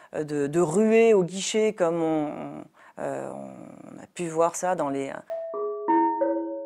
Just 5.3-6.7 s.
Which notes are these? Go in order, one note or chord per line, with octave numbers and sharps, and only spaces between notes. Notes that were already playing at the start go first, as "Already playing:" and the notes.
Already playing: E5
G#4
E4
C#5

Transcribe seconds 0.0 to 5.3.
de, de ruée au guichet comme on euh, on a pu voir ça dans les,